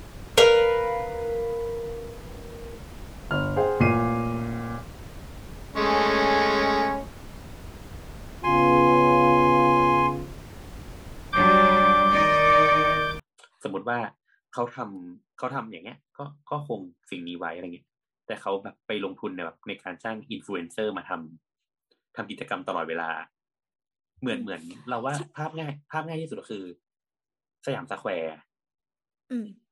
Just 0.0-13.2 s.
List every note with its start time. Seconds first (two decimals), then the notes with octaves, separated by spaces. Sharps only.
0.38 A#4 B4 F5
3.31 G1 F6
3.56 G#4 C5 F#5 G5
3.80 A1 A#2 C7 D#7
5.76 G#3 A3 C#4
8.44 C#3 B3 F4 G#5 C6
11.33 F#3 G3 D4 D6 G6
12.10 D#3 D#4 D5